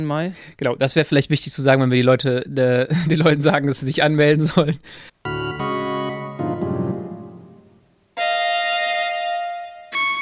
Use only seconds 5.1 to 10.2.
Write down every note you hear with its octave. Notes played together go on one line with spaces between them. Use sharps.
D2 A2 F#4 B5 F6
C#3 G#3 F#4 D#5 B5 C#6
G#2 B2 D3 F3 D#4 F4
F#2 A2 C3 F3 G3 G#3
D#5 F5
C#6